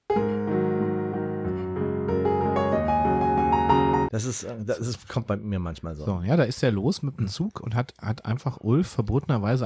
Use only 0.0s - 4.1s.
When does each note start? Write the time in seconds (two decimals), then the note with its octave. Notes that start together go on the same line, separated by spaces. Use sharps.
0.10 G#4
0.16 G#2 A#4
0.47 D#3 F#3
0.80 G#2
1.12 D#3 F#3
1.45 F#2
1.76 C#3 G#3
2.08 F#2 A#4
2.25 G#4
2.40 C#3 G#3 A#4
2.56 C#5
2.72 D#2 D#5
2.88 G#5
3.05 C#3 F#3
3.21 G#5
3.37 D#2 G#5
3.52 A#5
3.69 C#3 F#3 A#5
3.93 A#5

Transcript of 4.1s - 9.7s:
das ist, äh, das ist, kommt bei mir manchmal so. So, ja, da ist er los mit dem Zug und hat, hat einfach Ulf verbotenerweise